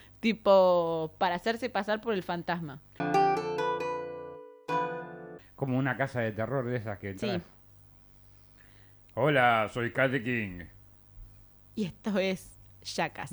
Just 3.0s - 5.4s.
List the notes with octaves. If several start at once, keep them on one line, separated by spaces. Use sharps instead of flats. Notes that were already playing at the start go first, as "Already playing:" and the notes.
Already playing: F2 D3 F3
G4
A4
B4
B4
E2 D3 F3 B4